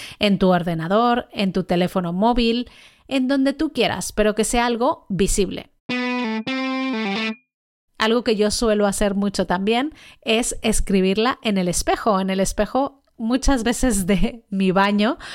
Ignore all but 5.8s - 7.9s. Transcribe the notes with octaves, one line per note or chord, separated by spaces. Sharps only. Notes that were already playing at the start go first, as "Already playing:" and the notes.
B3
A3
C4
A3
G3
A3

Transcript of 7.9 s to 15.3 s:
Algo que yo suelo hacer mucho también es escribirla en el espejo, en el espejo muchas veces de mi baño,